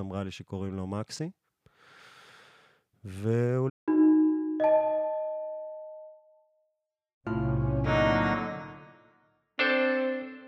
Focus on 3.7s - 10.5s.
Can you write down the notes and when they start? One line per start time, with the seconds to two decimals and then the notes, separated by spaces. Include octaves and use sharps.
3.88 D#4 F#4
4.60 D#5 A5
7.27 B1 A2 C3 C#4 F4 F6
7.85 D3 F#3 A#3 D#4
9.59 C4 D4 A4 C5